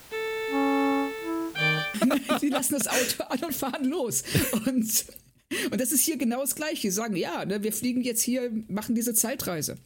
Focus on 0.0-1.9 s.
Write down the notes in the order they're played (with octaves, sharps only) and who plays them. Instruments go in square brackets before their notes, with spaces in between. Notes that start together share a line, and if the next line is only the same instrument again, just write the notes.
[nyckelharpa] A4
[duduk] C#4
E4
[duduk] D#3 [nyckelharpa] D5 G5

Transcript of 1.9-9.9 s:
Sie, lassen das Auto an und fahren los. Und und das ist hier genau das Gleiche. Sie sagen, ja, ne, wir fliegen jetzt hier, machen diese Zeitreise.